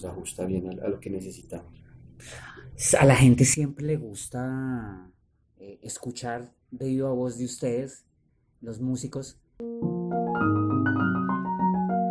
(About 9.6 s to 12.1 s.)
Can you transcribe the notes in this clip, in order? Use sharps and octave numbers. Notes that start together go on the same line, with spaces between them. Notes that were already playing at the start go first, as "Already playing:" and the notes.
Already playing: A#3
F3
A#3 F5
G#5
F6
G#2 D#6
D#6
C3 D#6
F#6
D#6
F#3 F6
D#6
F#3 C6
A#5
F#3 A#5
G#5
A#3 F5